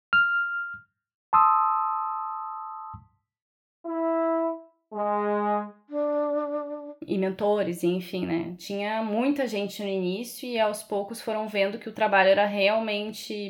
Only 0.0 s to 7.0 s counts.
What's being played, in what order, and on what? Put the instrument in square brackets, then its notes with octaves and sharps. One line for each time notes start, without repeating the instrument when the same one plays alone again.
[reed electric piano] F6
[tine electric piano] A5 C6 D#6 E6
[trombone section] E4
G#3
[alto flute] D4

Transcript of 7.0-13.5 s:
E mentores, enfim, né? Tinha muita gente no início e aos poucos foram vendo que o trabalho era realmente